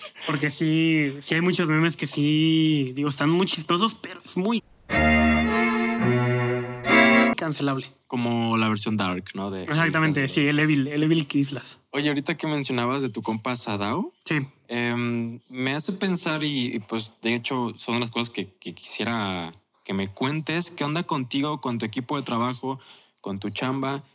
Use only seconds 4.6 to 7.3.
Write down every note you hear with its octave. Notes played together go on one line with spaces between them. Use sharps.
D#2 D#4 F5
A#3 F4 A4
B2
A#3 C4 E4 G4 C#5 F5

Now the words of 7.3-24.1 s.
cancelable. Como la versión dark, ¿no? De, Exactamente, sí, el Evil, el Evil Islas. Oye, ahorita que mencionabas de tu compa Sadao, Sí, Em, me hace pensar y, y, pues de hecho son las cosas que, que quisiera que me cuentes. ¿Qué onda contigo, con tu equipo de trabajo, con tu chamba?